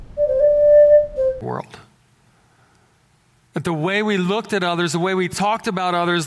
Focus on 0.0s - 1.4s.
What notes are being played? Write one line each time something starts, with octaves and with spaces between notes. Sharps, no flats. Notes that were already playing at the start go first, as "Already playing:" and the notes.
D5
C5
D5
C5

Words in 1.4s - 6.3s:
world? That the way we looked at others, the way we talked about others,